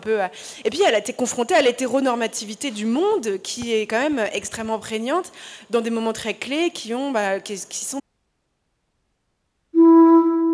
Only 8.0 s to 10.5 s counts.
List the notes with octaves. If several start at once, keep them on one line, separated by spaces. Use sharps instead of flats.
E4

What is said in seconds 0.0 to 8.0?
peu. Euh. Et puis elle a été confrontée à l'hétéronormativité du monde qui est quand même extrêmement prégnante dans des moments très clés qui, ont, bah, qui sont